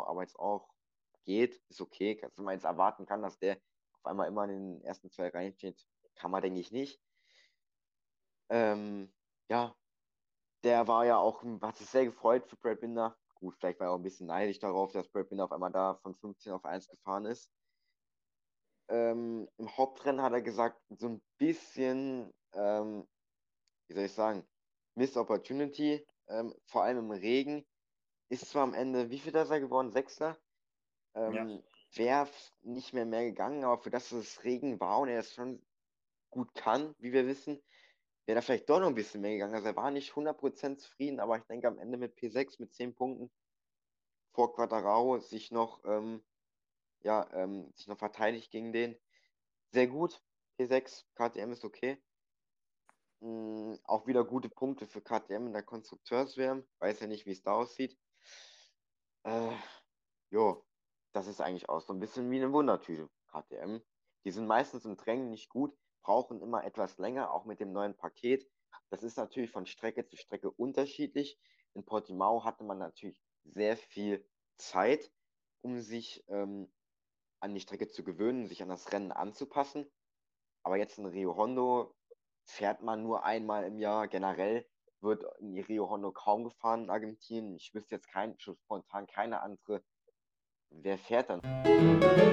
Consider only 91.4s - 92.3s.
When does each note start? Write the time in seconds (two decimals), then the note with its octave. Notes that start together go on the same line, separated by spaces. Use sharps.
91.44 C3
91.65 E4 G#4
91.78 G2 D#3 E3 A3
92.02 F4 F#4 C#5
92.16 F3 G#3 G#4 A4 C#5 D5